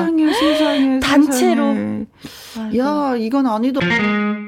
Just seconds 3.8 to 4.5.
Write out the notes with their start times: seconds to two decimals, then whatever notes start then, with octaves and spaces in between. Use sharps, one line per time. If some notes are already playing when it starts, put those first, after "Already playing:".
3.81 F3
3.90 A#3
3.99 G#3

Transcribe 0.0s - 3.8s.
세상에, 세상에. 단체로. 세상에. 야, 이건 아니다.